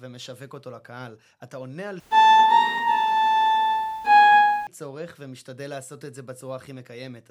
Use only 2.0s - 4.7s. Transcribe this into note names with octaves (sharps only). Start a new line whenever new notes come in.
A5
A#5
A5
G#5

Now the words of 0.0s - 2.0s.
ומשווק אותו לקהל. אתה עונה על